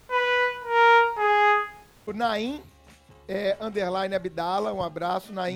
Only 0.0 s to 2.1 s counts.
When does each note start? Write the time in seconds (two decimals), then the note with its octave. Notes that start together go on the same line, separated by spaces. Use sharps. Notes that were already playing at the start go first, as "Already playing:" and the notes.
0.11 B4
0.64 A#4
1.18 G#4